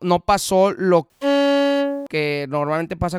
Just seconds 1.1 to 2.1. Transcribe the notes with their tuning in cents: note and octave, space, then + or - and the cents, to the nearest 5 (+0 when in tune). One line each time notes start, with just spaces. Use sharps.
C#4 +25